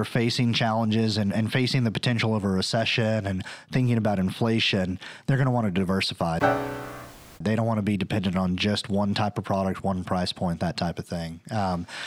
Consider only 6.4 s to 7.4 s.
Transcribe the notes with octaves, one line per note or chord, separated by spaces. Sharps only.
B1 C#3 D4 E5 F#5 G5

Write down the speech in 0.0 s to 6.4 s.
are facing challenges and, and facing the potential of a recession and thinking about inflation, they're going to want to diversify.